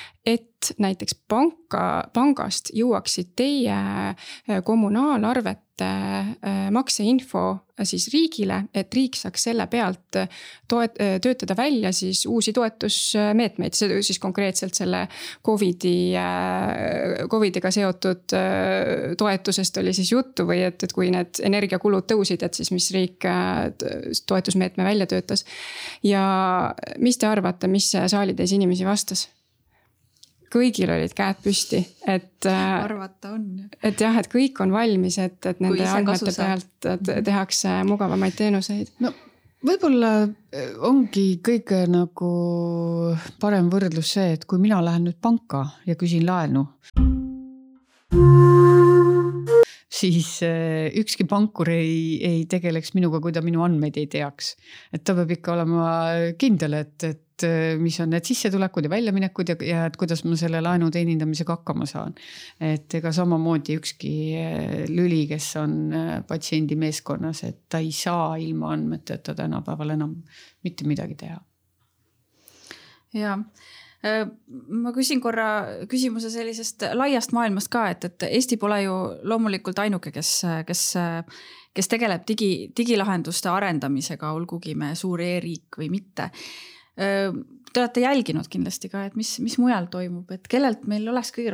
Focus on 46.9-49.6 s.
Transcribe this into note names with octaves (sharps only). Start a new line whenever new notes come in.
C4
C#3 F4
A#4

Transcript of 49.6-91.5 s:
siis äh, ükski pankur ei, ei tegeleks minuga, kui ta minu andmeid ei teaks. et ta peab ikka olema kindel, et, et äh, mis on need sissetulekud ja väljaminekud ja, ja et kuidas ma selle laenu teenindamisega hakkama saan. et ega samamoodi ükski lüli, kes on patsiendi meeskonnas, et ta ei saa ilma andmeteta tänapäeval enam mitte midagi teha ja äh, ma küsin korra küsimuse sellisest laiast maailmast ka, et, et Eesti pole ju loomulikult ainuke, kes, kes, kes tegeleb digi, digilahenduste arendamisega, olgugi me suur e-riik või mitte. Äh, te olete jälginud kindlasti ka, et mis, mis mujal toimub, et kellelt meil oleks kõige